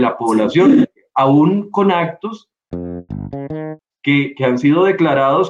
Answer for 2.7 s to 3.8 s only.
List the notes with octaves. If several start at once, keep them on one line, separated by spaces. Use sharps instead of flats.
F2
G1
C#3
D#3